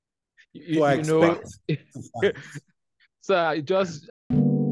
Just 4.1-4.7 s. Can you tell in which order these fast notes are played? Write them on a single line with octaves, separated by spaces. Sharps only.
B3 D3 G3 A#3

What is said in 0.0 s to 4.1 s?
You, so I you know, so I just